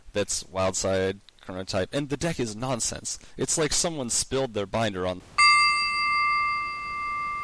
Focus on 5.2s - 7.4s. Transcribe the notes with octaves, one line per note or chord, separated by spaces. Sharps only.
D6 C7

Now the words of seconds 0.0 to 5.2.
that's wyldside chronotype and the deck is nonsense it's like someone spilled their binder on